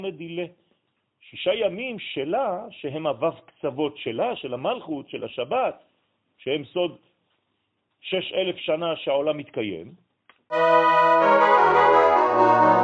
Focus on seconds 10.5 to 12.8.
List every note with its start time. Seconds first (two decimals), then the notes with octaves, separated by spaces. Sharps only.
10.51 E3 B4 D#5
10.86 E3
11.20 G#3 A#4 C#5
11.39 G#4 B4
11.51 G#4
11.56 E2 F#4 A#4
11.73 G#4 B4
11.90 B3 E4 G#4
12.14 D#4 F#4
12.26 A#2
12.36 D#4 F#4
12.60 F#3 D#4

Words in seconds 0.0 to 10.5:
מדילה, שישה ימים שלה, שהם הוו קצוות שלה, של המלכות, של השבת, שהם סוד שש אלף שנה שהעולם מתקיים,